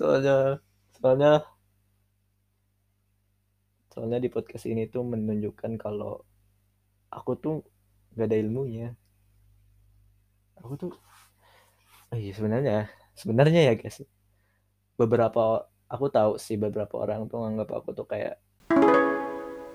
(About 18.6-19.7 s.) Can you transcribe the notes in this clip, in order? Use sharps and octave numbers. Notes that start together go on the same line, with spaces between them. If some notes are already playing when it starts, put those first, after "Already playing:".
E4
C#4
G#4
B4
C#5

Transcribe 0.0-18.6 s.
Soalnya soalnya soalnya di podcast ini tuh menunjukkan kalau aku tuh gak ada ilmunya. Aku tuh oh iya sebenarnya sebenarnya ya guys. Beberapa aku tahu sih beberapa orang tuh nganggap aku tuh kayak